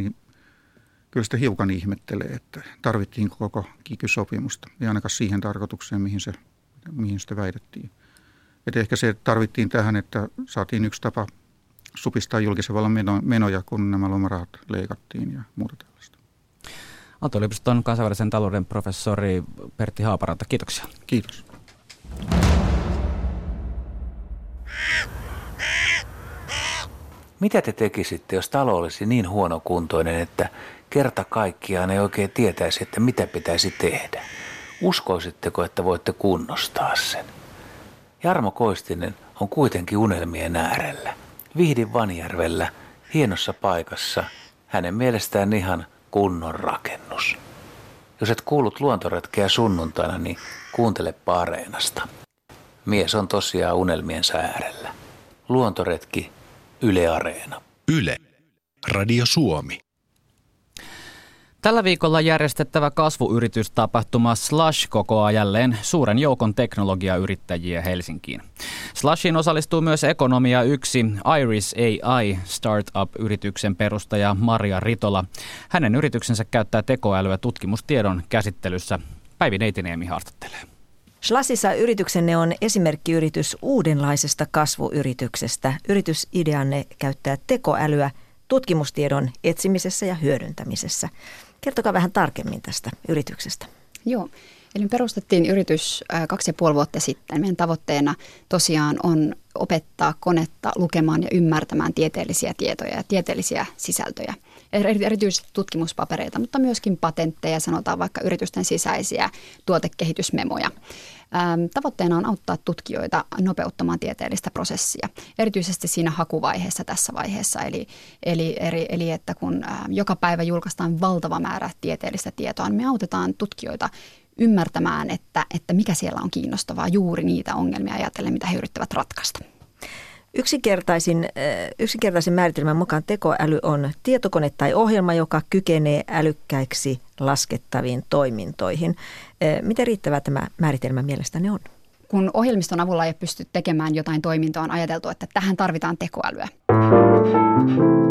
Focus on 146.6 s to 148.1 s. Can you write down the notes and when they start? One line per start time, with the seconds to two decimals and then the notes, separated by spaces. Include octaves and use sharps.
146.69 A2
146.91 G3 A#3 D4 F4
147.12 A3
147.34 E4 A4
147.56 C3
147.77 E3 A3 C4 E4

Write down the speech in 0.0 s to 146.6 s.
niin kyllä sitä hiukan ihmettelee, että tarvittiin koko kikysopimusta. Ja ainakaan siihen tarkoitukseen, mihin, se, mihin sitä väitettiin. Et ehkä se tarvittiin tähän, että saatiin yksi tapa supistaa julkisen vallan menoja, kun nämä lomarahat leikattiin ja muuta tällaista. Aalto-yliopiston kansainvälisen talouden professori Pertti Haaparanta, kiitoksia. Kiitos. Mitä te tekisitte, jos talo olisi niin huonokuntoinen, että kerta kaikkiaan ei oikein tietäisi, että mitä pitäisi tehdä? Uskoisitteko, että voitte kunnostaa sen? Jarmo Koistinen on kuitenkin unelmien äärellä. Vihdin Vanjärvellä, hienossa paikassa, hänen mielestään ihan kunnon rakennus. Jos et kuullut luontoretkeä sunnuntaina, niin kuuntele Pareenasta. Mies on tosiaan unelmien äärellä. Luontoretki Yle Areena. Yle. Radio Suomi. Tällä viikolla järjestettävä kasvuyritystapahtuma Slash kokoaa jälleen suuren joukon teknologiayrittäjiä Helsinkiin. Slashiin osallistuu myös Ekonomia 1 Iris AI startup-yrityksen perustaja Maria Ritola. Hänen yrityksensä käyttää tekoälyä tutkimustiedon käsittelyssä. Päivi Neitiniemi haastattelee. Slasissa yrityksenne on esimerkkiyritys uudenlaisesta kasvuyrityksestä. Yritysideanne käyttää tekoälyä tutkimustiedon etsimisessä ja hyödyntämisessä. Kertokaa vähän tarkemmin tästä yrityksestä. Joo, eli me perustettiin yritys kaksi ja puoli vuotta sitten. Meidän tavoitteena tosiaan on opettaa konetta lukemaan ja ymmärtämään tieteellisiä tietoja ja tieteellisiä sisältöjä. Erityisesti tutkimuspapereita, mutta myöskin patentteja, sanotaan vaikka yritysten sisäisiä tuotekehitysmemoja. Ähm, tavoitteena on auttaa tutkijoita nopeuttamaan tieteellistä prosessia, erityisesti siinä hakuvaiheessa tässä vaiheessa. Eli, eli, eli, eli että kun ähm, joka päivä julkaistaan valtava määrä tieteellistä tietoa, niin me autetaan tutkijoita ymmärtämään, että, että mikä siellä on kiinnostavaa juuri niitä ongelmia ajatellen, mitä he yrittävät ratkaista. Yksinkertaisin, äh, yksinkertaisin määritelmän mukaan tekoäly on tietokone tai ohjelma, joka kykenee älykkäiksi laskettaviin toimintoihin. Äh, miten riittävä tämä määritelmä mielestäni on? kun ohjelmiston avulla ei pysty tekemään jotain toimintoa, on ajateltu, että tähän tarvitaan tekoälyä.